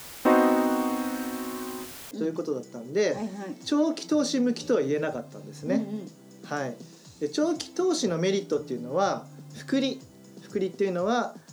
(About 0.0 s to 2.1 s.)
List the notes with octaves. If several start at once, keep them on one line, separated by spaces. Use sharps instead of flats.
B3 C4 D#4 F#4 C5 D#5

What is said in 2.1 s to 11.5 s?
ということだったんで、はいはい。長期投資向きとは言えなかったんですね、うんうん。はい、で長期投資のメリットっていうのは複利。複利っていうのは